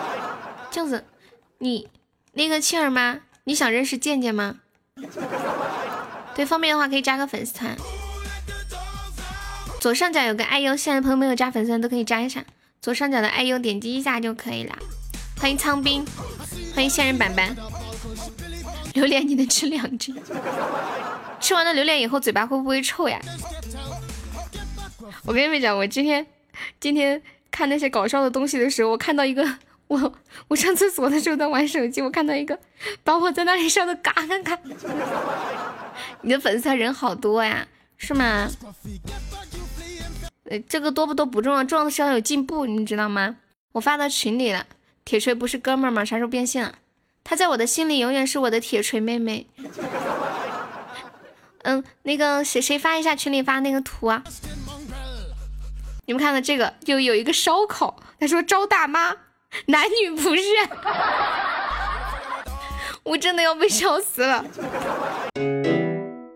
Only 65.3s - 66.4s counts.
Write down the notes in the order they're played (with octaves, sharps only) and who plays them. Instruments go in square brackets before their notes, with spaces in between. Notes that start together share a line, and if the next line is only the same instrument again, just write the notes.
[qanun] C#3 F#5
E3 G3 B3 E5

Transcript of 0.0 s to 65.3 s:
镜子，你那个庆儿吗？你想认识健健吗？对，方便的话可以加个粉丝团。左上角有个爱优，现在朋友没有加粉丝团都可以加一下。左上角的爱优点击一下就可以了。欢迎苍冰，欢迎仙人板板。榴莲你能吃两只？吃完了榴莲以后嘴巴会不会臭呀？我跟你们讲，我今天今天看那些搞笑的东西的时候，我看到一个我我上厕所的时候在玩手机，我看到一个把我在那里笑的嘎嘎嘎。你的粉丝人好多呀，是吗？呃，这个多不多不重要，重要的是要有进步，你知道吗？我发到群里了。铁锤不是哥们儿吗？啥时候变性了？他在我的心里永远是我的铁锤妹妹。嗯，那个谁谁发一下群里发那个图啊？你们看到这个，就有一个烧烤，他说招大妈，男女不是。我真的要被笑死了。